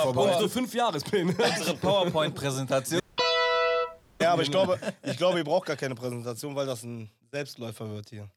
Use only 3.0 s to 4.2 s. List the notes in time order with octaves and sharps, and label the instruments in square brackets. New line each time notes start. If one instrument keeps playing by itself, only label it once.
[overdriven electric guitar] B4 [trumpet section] E5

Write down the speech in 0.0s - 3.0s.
Und so fünf Jahrespläne. Unsere PowerPoint-Präsentation.